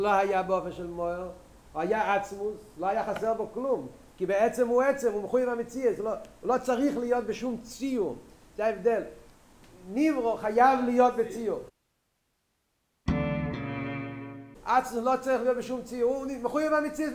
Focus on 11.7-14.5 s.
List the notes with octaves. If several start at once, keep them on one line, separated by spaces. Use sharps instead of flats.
C#2 D3 E3 B3
A#2 C#3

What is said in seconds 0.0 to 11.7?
לא היה באופן של מוער, היה עצמוס, לא היה חסר בו כלום, כי בעצם הוא עצם, הוא מחויב המציאות, לא, לא צריך להיות בשום ציור, זה ההבדל. ניברו חייב להיות בציור,